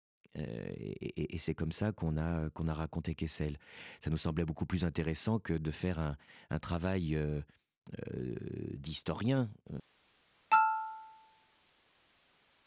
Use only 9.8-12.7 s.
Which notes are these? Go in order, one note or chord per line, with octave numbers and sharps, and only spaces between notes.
A5 E6 F6